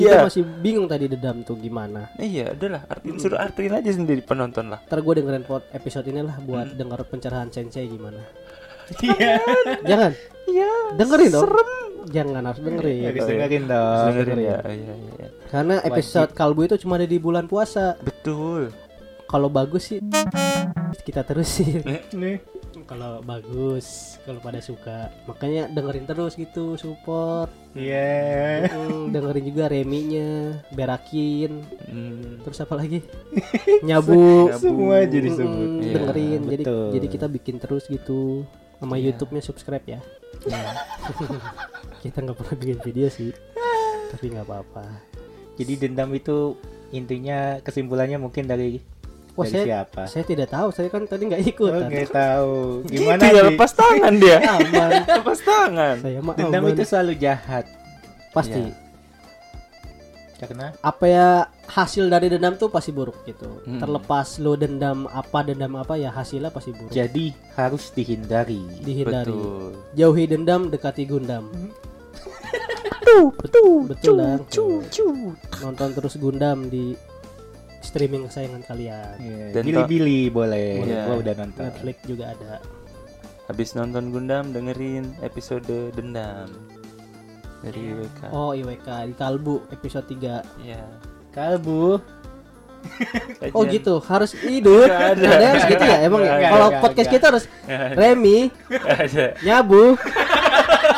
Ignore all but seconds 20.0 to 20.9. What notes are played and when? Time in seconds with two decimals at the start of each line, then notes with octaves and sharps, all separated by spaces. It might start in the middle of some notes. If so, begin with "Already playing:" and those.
Already playing: G#3
20.14 D#4
20.26 F#3
20.34 F3 G3 C#4
20.55 F3 G3
20.76 E3 F#3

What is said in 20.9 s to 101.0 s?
kita terusin. Nih. Kalau bagus kalau pada suka. Makanya dengerin terus gitu support. Iya. Mm, dengerin juga reminya berakin. Hmm. terus apa lagi? Nyabu. Semua jadi Mm, sebut. Iya, dengerin. Jadi betul. jadi kita bikin terus gitu. Sama Iya. YouTube-nya subscribe ya. Kita nggak pernah bikin video sih. Tapi nggak apa-apa. Jadi dendam itu intinya kesimpulannya mungkin dari Wah dari saya siapa? saya tidak tahu saya kan tadi nggak ikut Oh, nggak tahu. Gimana Gitu ya, lepas tangan dia. aman lepas tangan. saya mah Dendam aman. itu selalu jahat. pasti Iya. Karena apa ya hasil dari dendam tuh pasti buruk gitu Hmm. terlepas lo dendam apa dendam apa ya hasilnya pasti buruk jadi harus dihindari. dihindari Betul. jauhi dendam dekati gundam betul betul dan nonton terus gundam di streaming kesayangan kalian Iya, Dan Bilibili boleh. Iya. Gua udah nonton. Netflix juga ada Habis nonton Gundam dengerin episode Dendam dari WK. oh IWK di Kalbu episode 3 Iya. Kalbu. oh gitu harus hidup Nggak ada. harus gitu ya emang ya? ada, kalau nggak podcast ada. kita harus. Remi nyabu